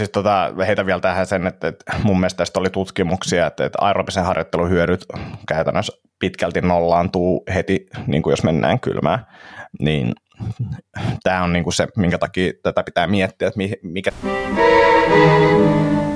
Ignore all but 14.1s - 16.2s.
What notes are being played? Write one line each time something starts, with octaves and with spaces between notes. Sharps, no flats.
G3 C4 G4
E4 A#4 B4 C#5
D#3 E3 D#4 G#4 B4
G#2 D#3 D4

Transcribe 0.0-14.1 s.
siis tota, heitä vielä tähän sen, että, että mun mielestä tästä oli tutkimuksia, että, että aerobisen harjoittelun hyödyt käytännössä pitkälti nollaantuu heti, niin kuin jos mennään kylmään, niin tämä on niinku se, minkä takia tätä pitää miettiä, että mikä